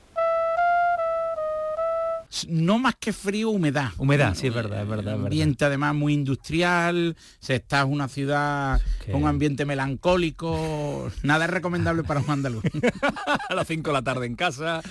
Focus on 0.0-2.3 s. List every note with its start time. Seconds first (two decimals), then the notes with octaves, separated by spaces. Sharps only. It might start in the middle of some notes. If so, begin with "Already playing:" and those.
0.17 E5
0.57 F5
0.97 E5
1.37 D#5
1.77 E5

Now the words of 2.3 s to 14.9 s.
No más que frío, humedad. Humedad, sí, es verdad, es verdad. es verdad. ambiente además muy industrial, Sestao es una ciudad con un ambiente melancólico, nada es recomendable para un andaluz. a las 5 de la tarde en casa.